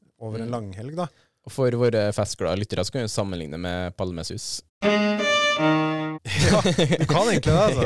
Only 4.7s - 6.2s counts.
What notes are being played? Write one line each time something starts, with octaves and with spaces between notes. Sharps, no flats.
G#3
D5
D#3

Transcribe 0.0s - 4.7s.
over en Mm. langhelg, da. Og for våre festglade lyttere så kan vi sammenligne med Palmesus.